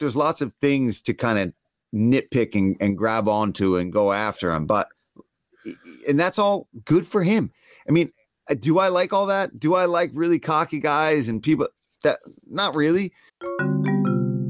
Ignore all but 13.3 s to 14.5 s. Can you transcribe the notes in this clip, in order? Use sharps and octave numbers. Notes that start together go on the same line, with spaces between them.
F4 C#5 C#6
D3 G3 C4 F#4
G3 B3 G4
C3 F4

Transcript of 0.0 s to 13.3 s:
There's lots of things to kind of nitpick and, and grab onto and go after him, but and that's all good for him. I mean, uh, do I like all that? Do I like really cocky guys and people that not really,